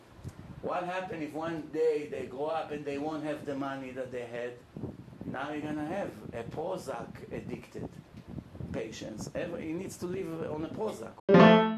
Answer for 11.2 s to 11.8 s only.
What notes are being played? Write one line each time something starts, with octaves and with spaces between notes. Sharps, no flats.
G3
F3
A3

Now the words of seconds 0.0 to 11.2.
What happens if one day they grow up and they won't have the money that they had? Now you're going to have a Prozac addicted patients. Every, he needs to live on a Prozac.